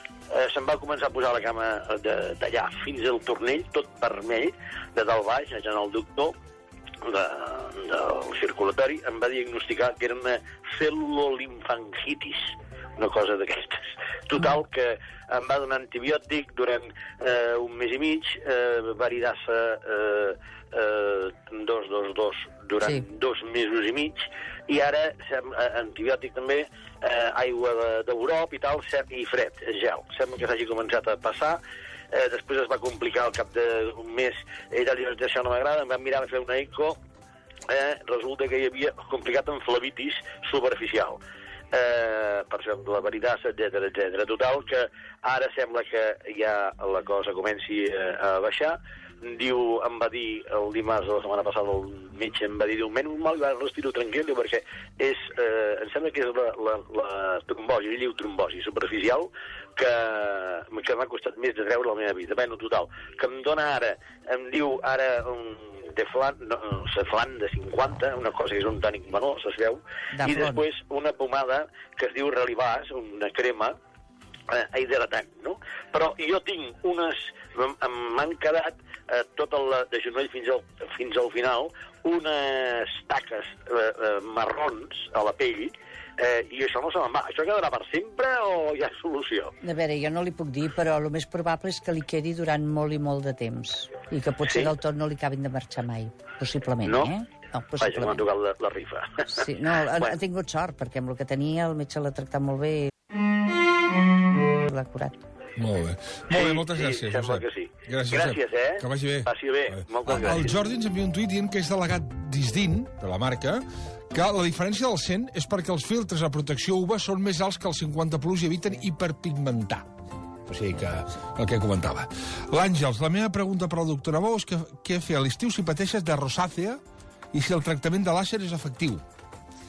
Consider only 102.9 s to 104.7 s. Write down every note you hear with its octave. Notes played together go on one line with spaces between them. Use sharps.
G#3
F4
F#3
D3